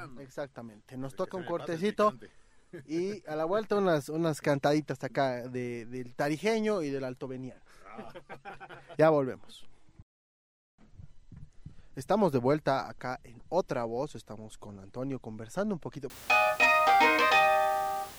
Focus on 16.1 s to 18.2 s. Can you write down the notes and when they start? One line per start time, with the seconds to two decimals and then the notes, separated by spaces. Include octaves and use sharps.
16.30 D5 D#5 F#5 G#5
16.60 D#5 F5 A#5 D#6
16.87 G4 F5 G5
17.00 D#4 A#4 C5 F#5
17.19 C5 D5 D#5
17.31 G4 D#5 A5 D#6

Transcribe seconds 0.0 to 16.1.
cantando. Exactamente. Nos toca un cortecito y a la vuelta unas, unas cantaditas acá de, del tarijeño y del altoveniano. Ya volvemos. Estamos de vuelta acá en otra voz, estamos con Antonio conversando un poquito.